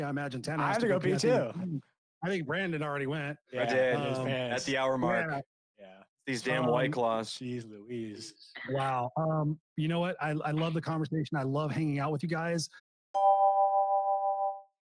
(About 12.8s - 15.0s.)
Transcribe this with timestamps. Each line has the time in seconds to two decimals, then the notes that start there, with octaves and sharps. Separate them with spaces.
13.14 D5 G5 B5